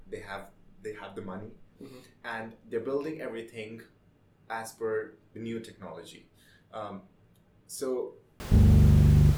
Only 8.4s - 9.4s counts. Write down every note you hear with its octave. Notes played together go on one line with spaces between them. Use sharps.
G1 D2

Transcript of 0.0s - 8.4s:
They have they have the money, Mhm. and they're building everything as per the new technology. Um, so